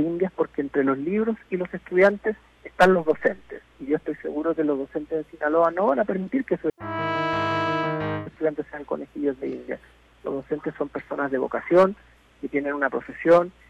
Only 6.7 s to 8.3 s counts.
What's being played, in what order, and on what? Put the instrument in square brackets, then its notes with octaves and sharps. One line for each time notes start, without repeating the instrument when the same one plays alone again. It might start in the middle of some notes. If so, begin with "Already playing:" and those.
[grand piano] G#2 [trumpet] E4
[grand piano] D#3
D#3
G#2
D#3
D#3
D#3
G#2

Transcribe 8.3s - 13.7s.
estudiantes sean conejillos de indias. Los docentes son personas de vocación, que tienen una profesión